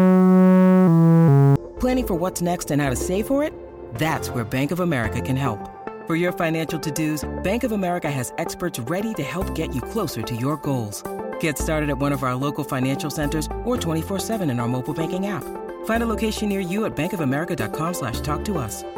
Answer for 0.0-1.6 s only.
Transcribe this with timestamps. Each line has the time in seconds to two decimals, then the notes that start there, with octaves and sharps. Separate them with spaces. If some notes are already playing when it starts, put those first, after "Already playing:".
Already playing: F#3
0.87 E3
1.28 C#3